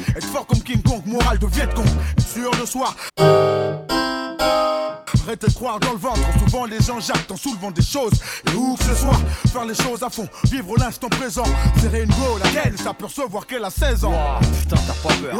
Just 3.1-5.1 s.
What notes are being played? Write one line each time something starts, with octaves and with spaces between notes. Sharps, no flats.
G#2 D3 D#4 G4 C#5
C4 E4 A#4 C5
C4 D#4 G#4 A#4 C5 C#5